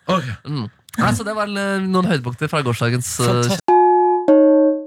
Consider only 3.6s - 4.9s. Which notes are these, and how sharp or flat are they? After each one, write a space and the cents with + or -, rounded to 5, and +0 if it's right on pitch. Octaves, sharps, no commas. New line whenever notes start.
F4 +45 G#5 +40
D#4 +0 C#5 -15